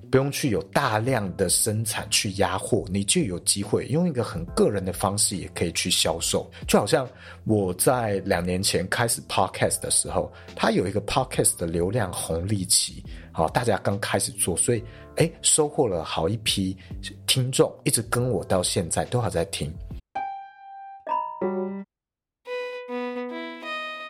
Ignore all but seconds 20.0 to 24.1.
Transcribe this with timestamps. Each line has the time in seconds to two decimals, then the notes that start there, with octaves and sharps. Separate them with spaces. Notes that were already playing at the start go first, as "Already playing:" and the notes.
20.15 G5 G#5
21.07 D#5 A#5 B5
21.41 G3 F#4 G4 C#5
22.47 B4
22.90 B3
23.31 E4
23.65 D#5